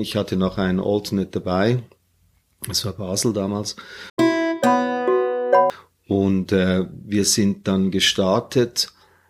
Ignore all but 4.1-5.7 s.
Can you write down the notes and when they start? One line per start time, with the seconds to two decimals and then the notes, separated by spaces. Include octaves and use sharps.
4.18 E4 F#4
4.63 B3 C#5 F#5 B5
5.08 F#4
5.53 C#5 F#5 B5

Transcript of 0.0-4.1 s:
Ich hatte noch einen Alternate dabei. Das war Basel damals.